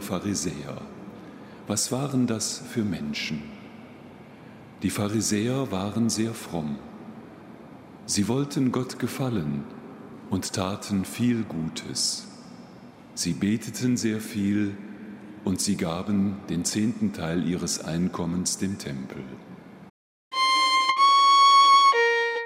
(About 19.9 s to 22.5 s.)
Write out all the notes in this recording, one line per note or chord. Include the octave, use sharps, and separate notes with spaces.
C6
C#6
A#4